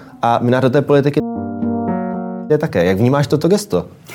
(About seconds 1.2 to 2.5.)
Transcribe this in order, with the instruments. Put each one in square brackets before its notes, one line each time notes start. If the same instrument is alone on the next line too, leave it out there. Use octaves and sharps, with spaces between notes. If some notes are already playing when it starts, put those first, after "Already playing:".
Already playing: [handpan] A#3
[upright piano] G2
[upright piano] G2 [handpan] A#3
[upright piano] F#3
F#3